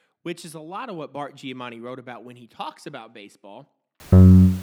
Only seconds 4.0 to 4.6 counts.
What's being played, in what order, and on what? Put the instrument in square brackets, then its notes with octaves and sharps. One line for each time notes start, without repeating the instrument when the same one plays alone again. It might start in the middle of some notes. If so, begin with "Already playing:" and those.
[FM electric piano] F#2